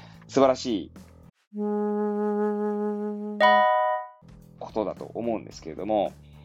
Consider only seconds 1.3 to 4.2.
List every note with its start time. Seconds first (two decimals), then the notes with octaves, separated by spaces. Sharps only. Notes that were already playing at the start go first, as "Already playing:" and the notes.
1.53 G#3
3.41 D#5 F#5 B5